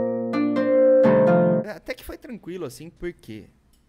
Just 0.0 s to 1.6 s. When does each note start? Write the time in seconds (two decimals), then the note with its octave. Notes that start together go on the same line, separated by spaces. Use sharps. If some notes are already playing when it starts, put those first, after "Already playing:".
Already playing: A#2 A#3 C4 F4 A#4
0.33 D4 D5
0.56 C4 C5
1.03 C3 D#3 G3 A3 C4 A4
1.27 F3 F4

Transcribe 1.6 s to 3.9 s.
Até que foi tranquilo, assim, porque